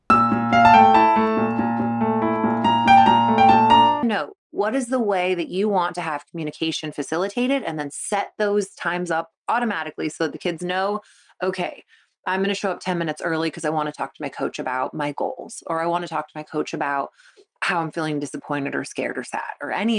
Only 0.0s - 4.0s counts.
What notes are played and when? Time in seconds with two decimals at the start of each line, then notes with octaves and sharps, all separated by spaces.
0.10 A#2 E6
0.32 A#2
0.52 A#2 F5
0.65 A5
0.74 A3 G5
0.94 E4 A5
1.16 A3
1.37 A#2
1.59 A#2
1.80 A#2
2.01 A3
2.22 E4
2.44 A#2
2.64 A#2 A#5
2.86 A#2 G5
2.97 A5
3.06 A#2 A#5
3.28 A3
3.38 G5
3.49 A#2 A5
3.70 D4 A#5